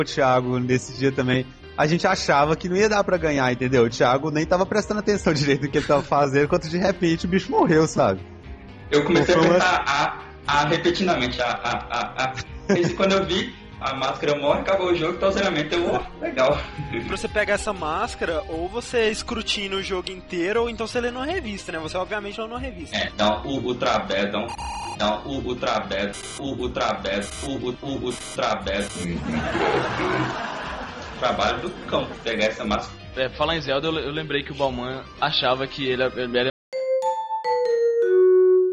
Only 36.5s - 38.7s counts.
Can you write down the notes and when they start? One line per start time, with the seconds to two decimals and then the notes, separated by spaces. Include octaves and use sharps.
36.73 C5
37.02 A5
37.44 B4
37.65 A#4
38.02 F#4